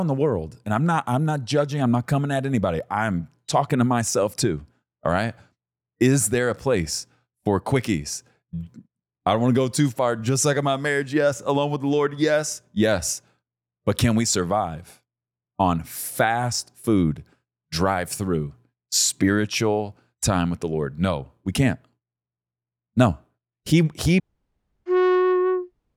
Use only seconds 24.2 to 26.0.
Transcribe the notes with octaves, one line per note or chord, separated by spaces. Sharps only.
F#4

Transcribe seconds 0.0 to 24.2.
in the world? And I'm not I'm not judging, I'm not coming at anybody. I'm talking to myself too. All right. Is there a place for quickies? I don't want to go too far. Just like in my marriage, yes. Alone with the Lord, yes. Yes. But can we survive on fast food, drive through, spiritual time with the Lord? No, we can't. No. He, he